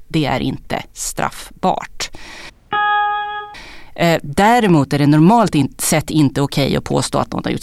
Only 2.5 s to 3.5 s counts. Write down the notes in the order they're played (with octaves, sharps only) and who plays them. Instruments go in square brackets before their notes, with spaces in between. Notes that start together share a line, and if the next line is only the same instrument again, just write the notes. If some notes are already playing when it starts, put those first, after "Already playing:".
[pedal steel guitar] G#4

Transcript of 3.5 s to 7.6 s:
Eh, däremot är det normalt sett inte okej okay att påstå att någon har gjort